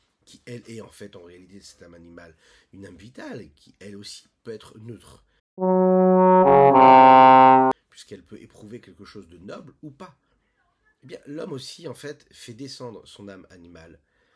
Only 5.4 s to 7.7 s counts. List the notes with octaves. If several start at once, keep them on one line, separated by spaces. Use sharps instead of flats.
F#3
C#3
C3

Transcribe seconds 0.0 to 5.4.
qui elle est en fait en réalité cette âme animale une âme vitale, qui elle aussi peut être neutre,